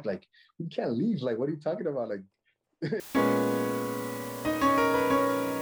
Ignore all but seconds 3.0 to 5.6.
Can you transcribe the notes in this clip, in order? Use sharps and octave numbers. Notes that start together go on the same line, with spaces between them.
A#2 G#3 B3 C#4 C#5
D#4 D#5
C#4 C#5
A#4
B4
C#4 C#5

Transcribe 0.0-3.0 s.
Like we can't leave. Like what are you talking about? Like